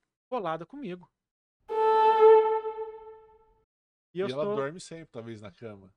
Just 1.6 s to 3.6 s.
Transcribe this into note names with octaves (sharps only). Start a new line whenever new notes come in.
A4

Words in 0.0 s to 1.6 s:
colada comigo.